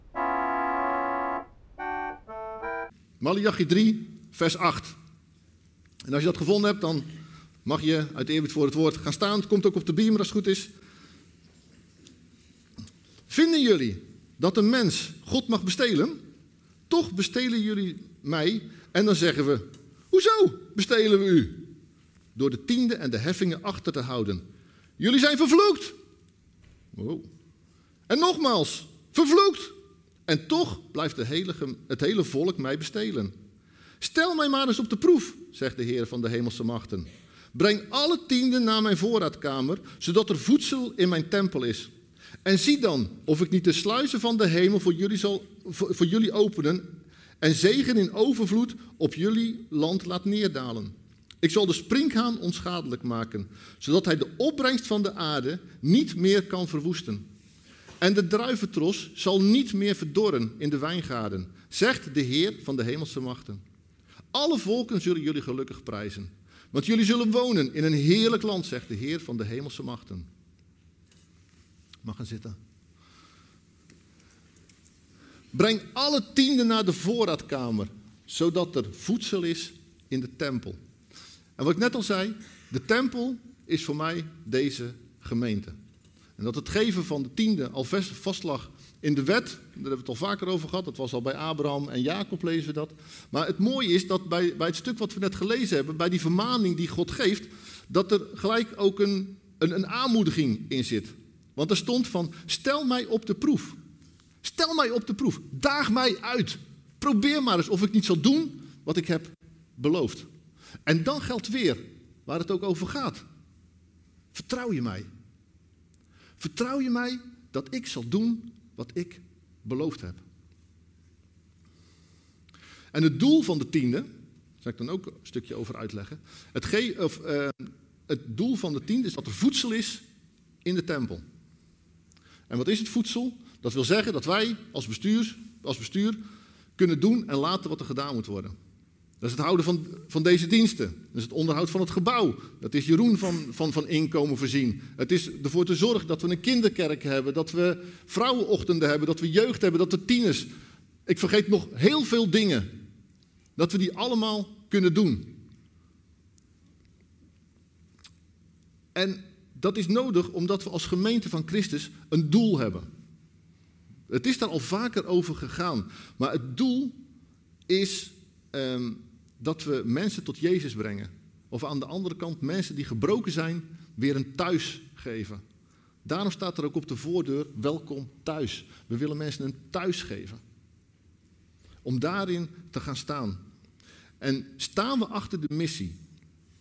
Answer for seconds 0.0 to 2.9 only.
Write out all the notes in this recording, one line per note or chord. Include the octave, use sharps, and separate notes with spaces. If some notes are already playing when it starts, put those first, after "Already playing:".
B3 C#4 E4 F4 C#5 E5
D4 F#4 F#5 G5
A3 A4
E4 A#4 G5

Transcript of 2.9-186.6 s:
Malachi 3, vers 8. En als je dat gevonden hebt, dan mag je uit eerbied voor het woord gaan staan. Het komt ook op de beamer als het goed is. Vinden jullie dat een mens God mag bestelen? Toch bestelen jullie mij. En dan zeggen we: Hoezo bestelen we u? Door de tiende en de heffingen achter te houden. Jullie zijn vervloekt. Wow. En nogmaals, vervloekt. En toch blijft de het hele volk mij bestelen. Stel mij maar eens op de proef, zegt de Heer van de hemelse machten. Breng alle tienden naar mijn voorraadkamer, zodat er voedsel in mijn tempel is. En zie dan of ik niet de sluizen van de hemel voor jullie, zal, voor, jullie openen en zegen in overvloed op jullie land laat neerdalen. Ik zal de sprinkhaan onschadelijk maken, zodat hij de opbrengst van de aarde niet meer kan verwoesten. En de druiventros zal niet meer verdorren in de wijngaarden, zegt de Heer van de hemelse machten. Alle volken zullen jullie gelukkig prijzen, want jullie zullen wonen in een heerlijk land, zegt de Heer van de hemelse machten. Mag gaan zitten. Breng alle tienden naar de voorraadkamer, zodat er voedsel is in de tempel. En wat ik net al zei, de tempel is voor mij deze gemeente. En dat het geven van de tiende al vast lag in de wet, daar hebben we het al vaker over gehad, dat was al bij Abraham en Jacob lezen we dat. Maar het mooie is dat bij, bij het stuk wat we net gelezen hebben, bij die vermaning die God geeft, dat er gelijk ook een, een, een aanmoediging in zit. Want er stond van, stel mij op de proef. Stel mij op de proef. Daag mij uit. Probeer maar eens of ik niet zal doen wat ik heb beloofd. En dan geldt weer waar het ook over gaat. Vertrouw je mij? Vertrouw je mij dat ik zal doen wat ik beloofd heb? En het doel van de tiende, zal ik dan ook een stukje over uitleggen. Het, of, uh, het doel van de tiende is dat er voedsel is in de tempel. En wat is het voedsel? Dat wil zeggen dat wij als bestuur, als bestuur kunnen doen en laten wat er gedaan moet worden. Dat is het houden van, van deze diensten. Dat is het onderhoud van het gebouw. Dat is Jeroen van, van, van inkomen voorzien. Het is ervoor te zorgen dat we een kinderkerk hebben. Dat we vrouwenochtenden hebben. Dat we jeugd hebben. Dat we tieners. Ik vergeet nog heel veel dingen. Dat we die allemaal kunnen doen. En dat is nodig omdat we als gemeente van Christus een doel hebben. Het is daar al vaker over gegaan. Maar het doel is um, dat we mensen tot Jezus brengen. Of aan de andere kant mensen die gebroken zijn weer een thuis geven. Daarom staat er ook op de voordeur: welkom thuis. We willen mensen een thuis geven. Om daarin te gaan staan. En staan we achter de missie